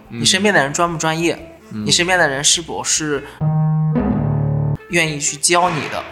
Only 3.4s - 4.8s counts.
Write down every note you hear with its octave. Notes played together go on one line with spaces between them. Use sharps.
D#3
C2 G#3 B3
D2 A2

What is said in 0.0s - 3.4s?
你身边的人专不专业？嗯你身边的人是否是